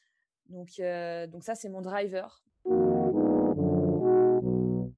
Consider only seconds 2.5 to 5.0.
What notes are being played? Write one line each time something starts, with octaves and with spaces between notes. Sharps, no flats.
F2 D#3 A#3 D#4 F#4
A#1 A#2 G#3 B3 D#4
F#2 D3 F3
B2 G#3 D#4 F#4
B1 B2 F#3